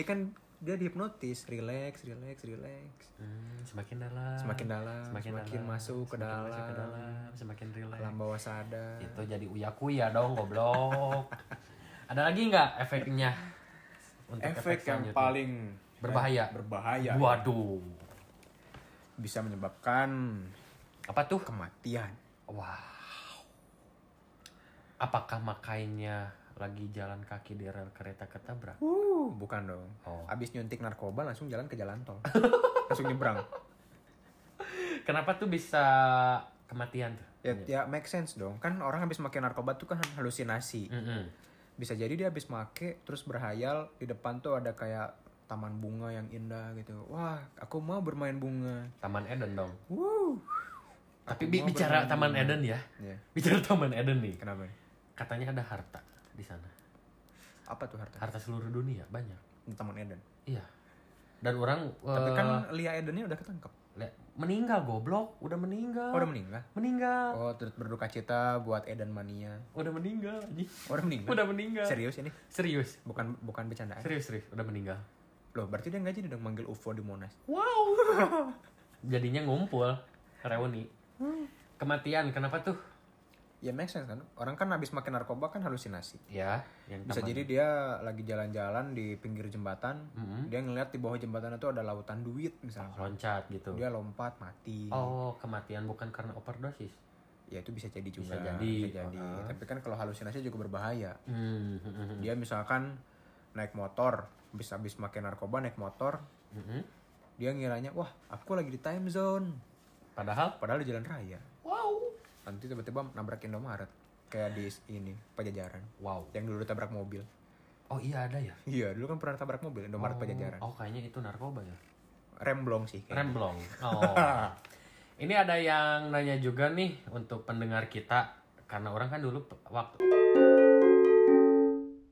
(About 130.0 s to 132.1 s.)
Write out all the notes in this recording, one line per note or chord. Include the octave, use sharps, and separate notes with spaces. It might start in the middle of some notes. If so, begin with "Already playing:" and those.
Already playing: F#4
A4 D#5
C#4 C5
A4
F#4
A4
C#4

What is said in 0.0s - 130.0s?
kan dia dihipnotis, relax, relax, relax. Hmm, semakin dalam. Semakin dalam, Semakin, semakin dalam, masuk ke semakin masuk ke dalam. dalam, semakin relax. Alam bawah sadar. Itu jadi uya kuya dong, goblok. Ada lagi nggak efeknya? Untuk Efek yang selanjutnya? paling berbahaya. berbahaya Waduh. bisa menyebabkan Apa tuh? kematian. Wow. Apakah makainya lagi jalan kaki di rel kereta ketabrak? Uh, bukan dong. Oh. Abis nyuntik narkoba langsung jalan ke jalan tol. langsung nyebrang. Kenapa tuh bisa kematian tuh? Ya, ya make sense dong. Kan orang habis makan narkoba tuh kan halusinasi. Mm-mm. Bisa jadi dia habis make terus berhayal di depan tuh ada kayak taman bunga yang indah gitu. Wah, aku mau bermain bunga. Taman Eden dong. Wuh. Tapi bi- bicara Taman bunga. Eden ya. Iya. Bicara Taman Eden nih. Kenapa? Katanya ada harta di sana. Apa tuh harta? Harta seluruh dunia banyak. Di Taman Eden. Iya. Dan orang Tapi eh, kan Lia Edennya udah ketangkep. Meninggal goblok, udah meninggal. Oh, udah meninggal. Meninggal. Oh, turut berduka cita buat Eden Mania. Udah meninggal anjing. Oh, udah meninggal. Udah meninggal. Serius ini? Serius. Bukan bukan bercandaan. Serius, serius. Udah meninggal. Loh, berarti dia nggak jadi dong manggil UFO di Monas. Wow. Jadinya ngumpul, reuni. Kematian, kenapa tuh? Ya make sense kan? Orang kan habis makan narkoba kan halusinasi. Ya, yang Bisa jadi dia lagi jalan-jalan di pinggir jembatan, Mm-hmm. dia ngeliat di bawah jembatan itu ada lautan duit misalnya. loncat gitu. Dia lompat mati. Oh, kematian bukan karena overdosis. Ya itu bisa jadi juga. Bisa jadi. Bisa jadi. Tapi kan kalau halusinasi juga berbahaya. Hmm, hmm, hmm, Dia misalkan naik motor, habis habis makan narkoba naik motor, hmm, hmm. dia ngiranya wah aku lagi di time zone, Padahal, padahal di jalan raya. wow. Nanti tiba-tiba nabrak Indomaret kayak di ini Pajajaran Wow. yang dulu tabrak mobil. Oh iya ada ya? Iya, dulu kan pernah tabrak mobil Indomaret Pajajaran. Oh kayaknya itu narkoba ya? Remblong sih kayaknya. Remblong. Oh. Ini ada yang nanya juga nih untuk pendengar kita karena orang kan dulu waktu